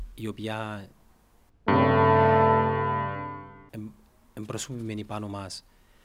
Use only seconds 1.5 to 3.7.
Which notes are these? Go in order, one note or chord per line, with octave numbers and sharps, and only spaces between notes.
G2 C#3 A3 C4